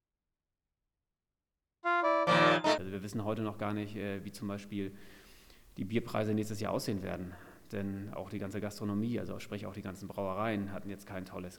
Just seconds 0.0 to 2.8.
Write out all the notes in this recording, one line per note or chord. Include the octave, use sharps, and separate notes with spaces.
F4 F5
E4 D5
D#2 A#2 F3 D5 D6
A#2 A3 D#4 A#5